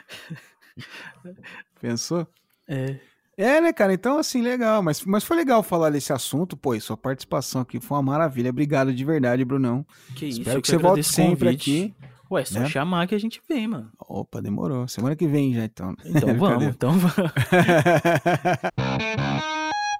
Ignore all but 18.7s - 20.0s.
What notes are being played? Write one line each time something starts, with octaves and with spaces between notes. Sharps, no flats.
C2
A3
C#2
D#4
G#5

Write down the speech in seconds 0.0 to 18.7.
Pensou? É. É, né, cara? Então, assim, legal. Mas, mas foi legal falar desse assunto, pô. E sua participação aqui foi uma maravilha. Obrigado de verdade, Brunão. Que isso, Espero eu que você volte sempre convite. aqui. Ué, só né? chamar que a gente vem, mano. Opa, demorou. Semana que vem já, então. Então vamos, então vamos.